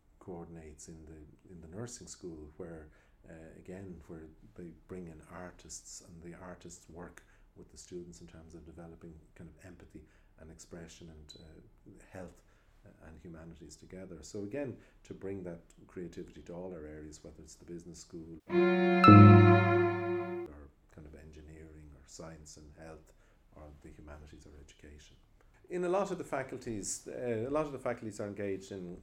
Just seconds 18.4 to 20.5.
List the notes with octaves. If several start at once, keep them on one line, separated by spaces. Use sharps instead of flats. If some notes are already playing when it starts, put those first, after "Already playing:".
F#3 F4
G#2 E6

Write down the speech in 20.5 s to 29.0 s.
or kind of engineering or science and health or the humanities or education. In a lot of the faculties, uh, a lot of the faculties are engaged in,